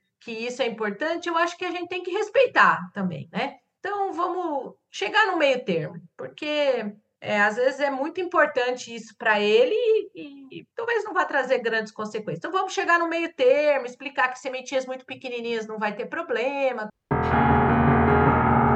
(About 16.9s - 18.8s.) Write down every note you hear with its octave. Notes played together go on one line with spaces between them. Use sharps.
E1
D#2 C#3
E1
D#2 C#3
E1
D#2 C#3
E1
D#2 C#3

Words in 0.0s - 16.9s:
que isso é importante, eu acho que a gente tem que respeitar também, né? Então, vamos chegar no meio termo, porque é, às vezes é muito importante isso para ele e, e, talvez não vá trazer grandes consequências. Então vamos chegar no meio termo, explicar que sementinhas muito pequenininhas não vai ter problema,